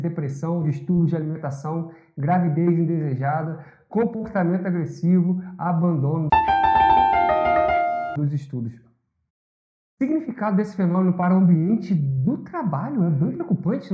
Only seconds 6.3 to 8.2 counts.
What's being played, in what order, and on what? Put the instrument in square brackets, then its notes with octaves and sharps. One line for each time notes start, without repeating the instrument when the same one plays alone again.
[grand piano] A5
G5
A5
A5
G5
A5
G5
F5
D#5
F5
D#5
F5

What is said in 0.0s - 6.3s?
depressão, distúrbios de alimentação, gravidez indesejada, comportamento agressivo, abandono